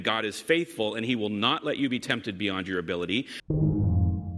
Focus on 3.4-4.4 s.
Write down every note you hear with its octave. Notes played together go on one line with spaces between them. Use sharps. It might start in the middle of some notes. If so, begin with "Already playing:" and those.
D#3
G#2
G#2
F2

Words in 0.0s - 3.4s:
God is faithful, and he will not let you be tempted beyond your ability.